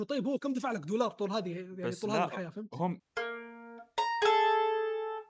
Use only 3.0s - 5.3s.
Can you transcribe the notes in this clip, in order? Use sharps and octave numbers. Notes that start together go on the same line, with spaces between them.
A#3
A#5
G#4 A4